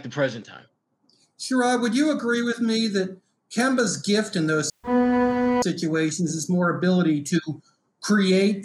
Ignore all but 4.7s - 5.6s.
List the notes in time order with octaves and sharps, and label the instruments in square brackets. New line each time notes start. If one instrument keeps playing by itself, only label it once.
[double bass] B3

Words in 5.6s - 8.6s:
situations is more ability to create